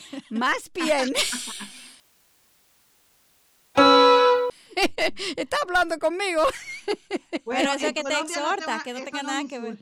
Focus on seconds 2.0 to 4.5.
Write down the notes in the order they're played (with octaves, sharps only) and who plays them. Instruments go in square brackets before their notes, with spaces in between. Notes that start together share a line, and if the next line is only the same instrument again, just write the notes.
[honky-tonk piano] C#4 [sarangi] B4 [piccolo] E6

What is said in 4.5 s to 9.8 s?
está hablando conmigo. Bueno, eso que te exhorta, que no tenga nada que ver.